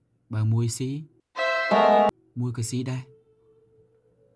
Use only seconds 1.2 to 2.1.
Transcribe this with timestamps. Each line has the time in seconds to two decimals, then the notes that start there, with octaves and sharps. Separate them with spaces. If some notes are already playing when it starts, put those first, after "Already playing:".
1.36 C5 E5
1.71 G#3 A3 B3 A#4